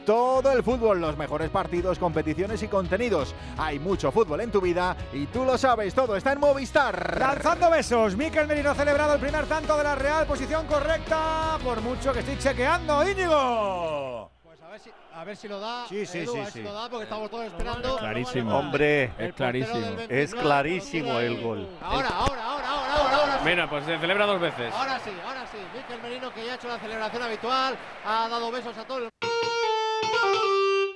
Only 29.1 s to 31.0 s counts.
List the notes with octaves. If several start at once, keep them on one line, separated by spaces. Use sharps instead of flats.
A#4
A#4
A4
A4
A#4
G4
A4
G4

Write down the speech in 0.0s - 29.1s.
todo el fútbol, los mejores partidos, competiciones y contenidos. Hay mucho fútbol en tu vida y tú lo sabes, todo está en Movistar. Lanzando besos. Miquel Merino ha celebrado el primer tanto de la Real. Posición correcta. Por mucho que estoy chequeando. Íñigo. A ver si, a ver si lo da. Sí, sí, Edu, sí, a ver sí. si lo da porque estamos todos esperando. Clarísimo. Hombre, es clarísimo. Es clarísimo el gol. Ahora, ahora, ahora, ahora, ahora, ahora. sí. Mira, pues se celebra dos veces. Ahora sí, ahora sí. Miquel Merino que ya ha hecho la celebración habitual, ha dado besos a todo el